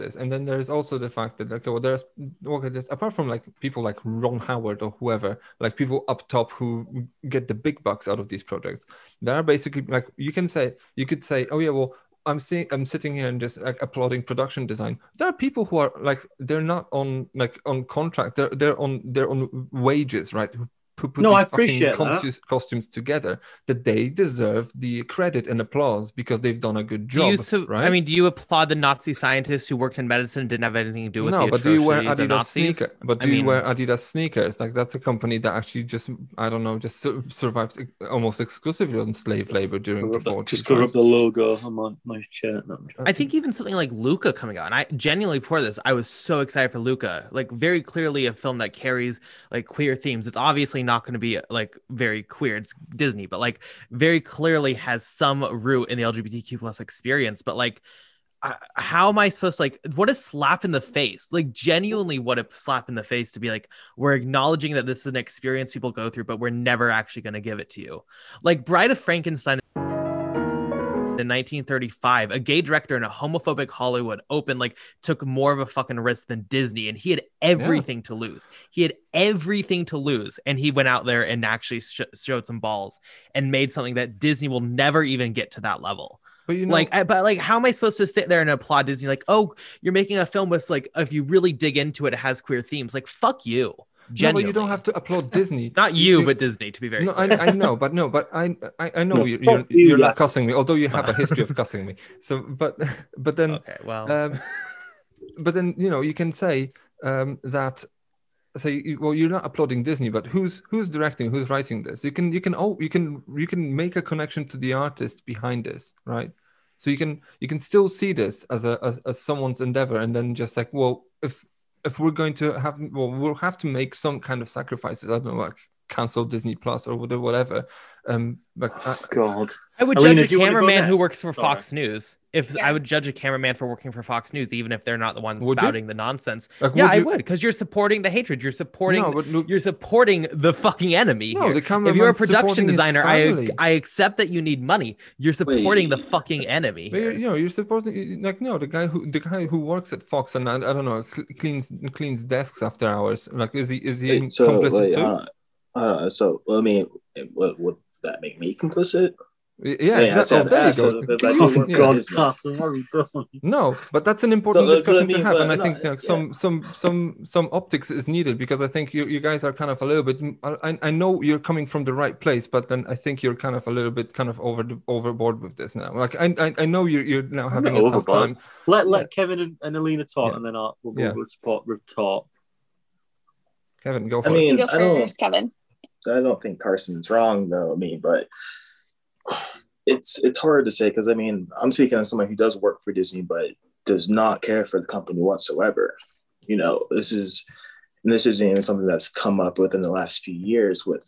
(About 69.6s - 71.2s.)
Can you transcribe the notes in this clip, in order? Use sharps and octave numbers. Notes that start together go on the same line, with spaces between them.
F#2 C#3 E3
D#5
E5
E5
E2 D#3 A#3 A#4
C#5
B4
A#4
B2 G#3 B3 G#4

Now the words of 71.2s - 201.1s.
in 1935, a gay director in a homophobic Hollywood opened like took more of a fucking risk than Disney, and he had everything to lose. He had everything to lose, and he went out there and actually sh- showed some balls and made something that Disney will never even get to that level. But you know, like, I, but like, how am I supposed to sit there and applaud Disney? Like, oh, you're making a film with like, if you really dig into it, it has queer themes. Like, fuck you. no, but Genuinely. you don't have to applaud Disney. Not you, but Disney. To be very no, I, clear. I know, but no, but I I, I know No, you're, you're, you, you're not cussing me, although you have a history of cussing me. So, but but then okay, well, um, but then you know you can say um, that say well you're not applauding Disney, but who's who's directing, who's writing this? You can you can oh you can you can make a connection to the artist behind this, right? So you can you can still see this as a as, as someone's endeavor, and then just like well if if we're going to have well we'll have to make some kind of sacrifices. I don't know like cancel Disney Plus or whatever whatever. Um, but I, God. I would Alina, judge a you wanna go cameraman who works for Sorry. Fox News. If Yeah. I would judge a cameraman for working for Fox News, even if they're not the ones Would you? spouting the nonsense. Like, yeah, would I you- would, because you're supporting the hatred. You're supporting. No, but look- you're supporting the fucking enemy. No, here. the if you're a production designer, I. I accept that you need money. You're supporting the fucking enemy. But you're, Here. you know, you're supporting like no, the guy who the guy who works at Fox and I, I don't know cl- cleans cleans desks after hours. Like, is he is he Wait, so complicit like, too? Uh, uh, so I mean, what would that make me complicit? yeah, yeah, exactly. that's- Oh, there you go. that's- that's- Oh, Yeah. God, Disney. Carson, what have you done? No, but that's an important So, that's what I discussion to have, but and I no, think like, yeah. some some some some optics is needed because I think you you guys are kind of a little bit. I I know you're coming from the right place, but then I think you're kind of a little bit kind of over the, overboard with this now. Like I I, I know you're you're now having a not tough time. Let let Kevin and, and Alina talk, Yeah. and then I'll we'll, Yeah. we'll support we'll talk. Kevin, go for I it. mean, You go I don't, first, Kevin. I don't think Carson's wrong though. I mean, but it's it's hard to say because I mean, I'm speaking as someone who does work for Disney, but does not care for the company whatsoever. You know, this is and this isn't even something that's come up within the last few years with